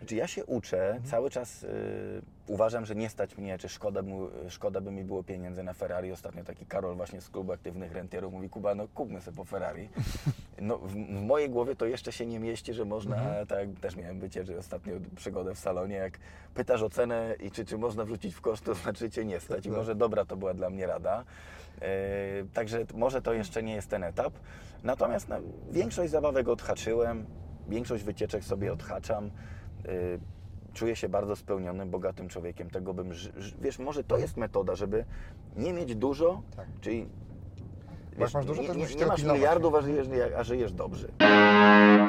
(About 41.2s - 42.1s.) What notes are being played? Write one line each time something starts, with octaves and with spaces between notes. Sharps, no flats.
G#3 D#4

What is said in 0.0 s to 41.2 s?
Znaczy ja się uczę, cały czas y, uważam, że nie stać mnie, czy szkoda, mu, szkoda by mi było pieniędzy na Ferrari. Ostatnio taki Karol właśnie z klubu aktywnych rentierów mówi, Kuba, no kupmy sobie po Ferrari. No, w, w mojej głowie to jeszcze się nie mieści, że można, tak jak też miałem wycieczkę ostatnio przygodę w salonie, jak pytasz o cenę i czy, czy można wrzucić w koszt, to znaczy cię nie stać. I może dobra to była dla mnie rada. E, także może to jeszcze nie jest ten etap. Natomiast no, większość zabawek odhaczyłem, większość wycieczek sobie odhaczam. Y, Czuję się bardzo spełnionym, bogatym człowiekiem. Tego bym. Wiesz, może to jest metoda, żeby nie mieć dużo, Tak. czyli wiesz, masz dużo, to nie, nie, masz miliardów, a żyjesz, a żyjesz dobrze.